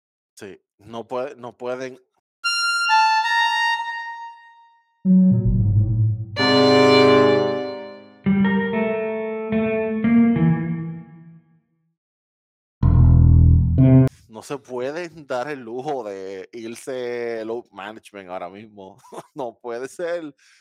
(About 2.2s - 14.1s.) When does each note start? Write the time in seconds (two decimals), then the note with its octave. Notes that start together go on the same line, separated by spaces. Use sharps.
2.45 F6
2.89 A5
3.24 A#5
5.05 F#3
5.31 A#2
5.44 F#1
5.58 G#2
5.76 A2
6.38 G#2 C3 D5
8.26 G3
8.45 A#4
8.73 A3
9.52 A3
10.04 A#3
10.36 E3
12.83 E1
13.78 C3